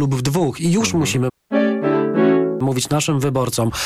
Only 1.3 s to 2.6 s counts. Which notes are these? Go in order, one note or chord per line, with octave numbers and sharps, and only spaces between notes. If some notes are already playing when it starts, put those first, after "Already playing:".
A3 C#4 G4 D5
D3 A3 E4 G4
E3 A3 C#4 F#4